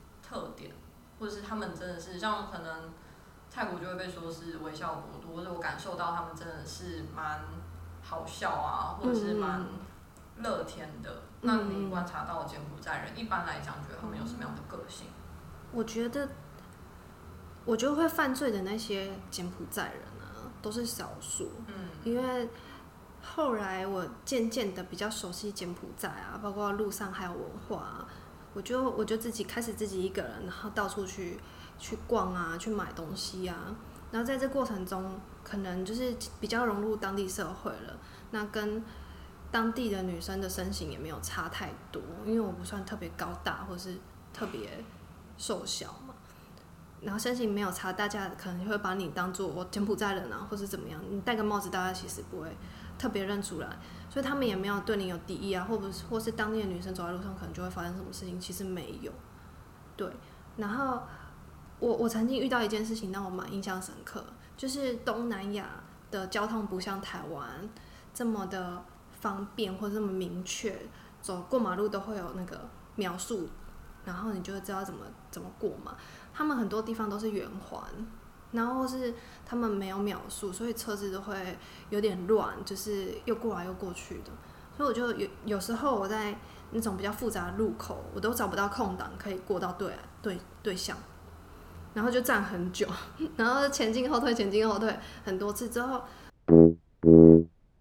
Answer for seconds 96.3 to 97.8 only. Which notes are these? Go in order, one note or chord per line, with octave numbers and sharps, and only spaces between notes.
E2
E2